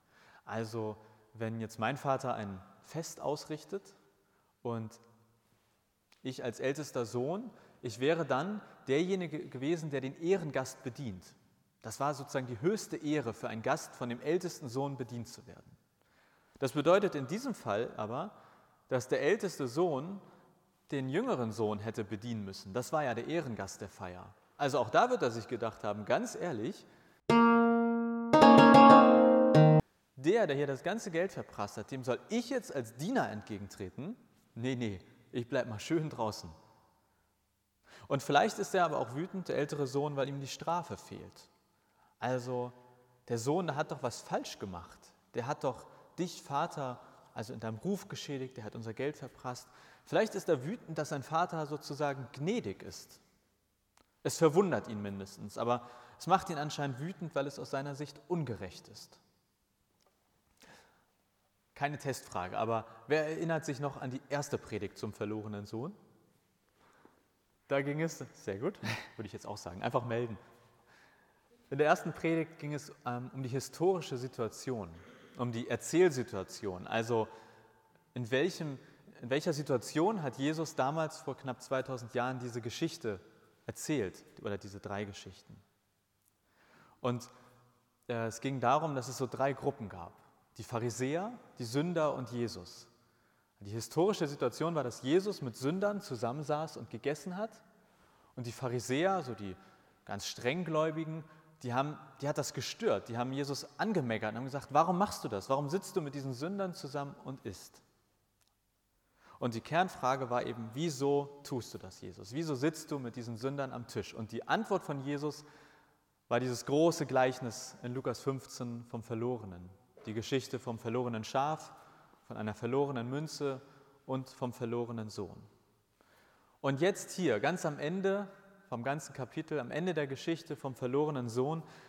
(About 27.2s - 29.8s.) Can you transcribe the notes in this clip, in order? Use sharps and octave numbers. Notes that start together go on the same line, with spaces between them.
A#3
D#4
A#3 C#4
A#3 C#4
A#3 C#4
C4 D#4
D#3